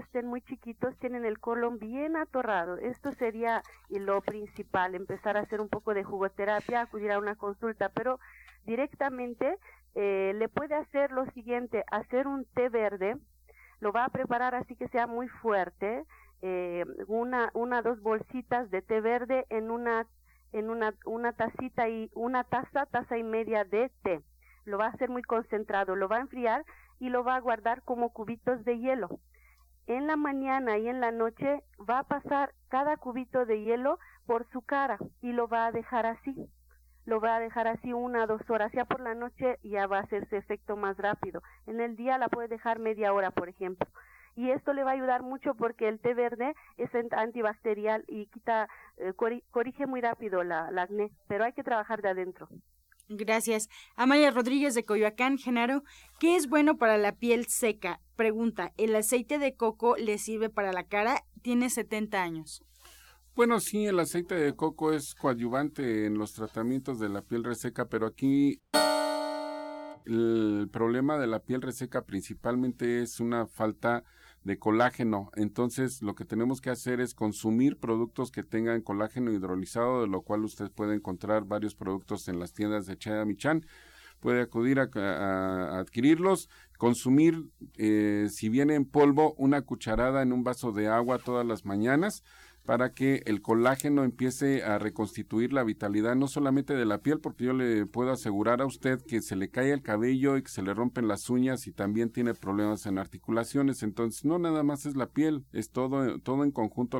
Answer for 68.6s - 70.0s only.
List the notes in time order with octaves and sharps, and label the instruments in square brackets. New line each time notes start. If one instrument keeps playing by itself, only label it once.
[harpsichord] D4 A#4 D#5 F#5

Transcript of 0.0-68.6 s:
estén muy chiquitos, tienen el colon bien atorrado. Esto sería lo principal, empezar a hacer un poco de jugoterapia, acudir a una consulta, pero directamente eh, le puede hacer lo siguiente, hacer un té verde, lo va a preparar así que sea muy fuerte, eh, una, una, dos bolsitas de té verde en una, en una, una tacita y una taza, taza y media de té. Lo va a hacer muy concentrado, lo va a enfriar y lo va a guardar como cubitos de hielo. En la mañana y en la noche va a pasar cada cubito de hielo por su cara y lo va a dejar así. Lo va a dejar así una dos horas. Ya por la noche ya va a hacerse efecto más rápido. En el día la puede dejar media hora, por ejemplo y esto le va a ayudar mucho porque el té verde es antibacterial y quita, eh, corrige muy rápido la, la, acné, pero hay que trabajar de adentro. Gracias. Amalia Rodríguez de Coyoacán, Genaro, ¿qué es bueno para la piel seca? Pregunta, ¿el aceite de coco le sirve para la cara? Tiene 70 años. Bueno, sí, el aceite de coco es coadyuvante en los tratamientos de la piel reseca, pero aquí